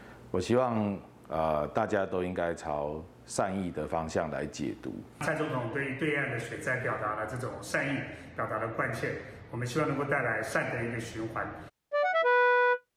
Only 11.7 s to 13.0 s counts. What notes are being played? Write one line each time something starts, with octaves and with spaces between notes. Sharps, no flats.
D5
F#5
E5
B4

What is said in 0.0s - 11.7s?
我希望，呃，大家都应该朝善意的方向来解读。蔡总统对于对岸的水灾表达了这种善意，表达了关切。我们希望能够带来善的一个循环。